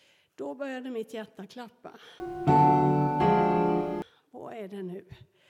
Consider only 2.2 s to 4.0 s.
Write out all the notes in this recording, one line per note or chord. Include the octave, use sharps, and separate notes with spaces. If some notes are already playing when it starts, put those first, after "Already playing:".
Already playing: F4 F#4
D3 F#3 B3 D4 F#4 A4
F3 G#3 D4 F4 F#4 G#4